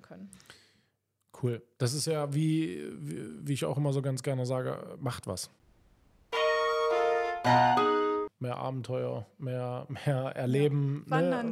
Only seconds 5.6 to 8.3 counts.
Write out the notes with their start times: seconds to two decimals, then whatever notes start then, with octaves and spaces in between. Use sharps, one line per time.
6.33 A#4 D#5 C#6
6.90 F4 A4
7.44 B2 F4 D#5 F#5 A#5 F#6
7.77 D#4 G#4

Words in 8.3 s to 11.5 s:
Mehr Abenteuer, mehr, mehr erleben, Wandern ne?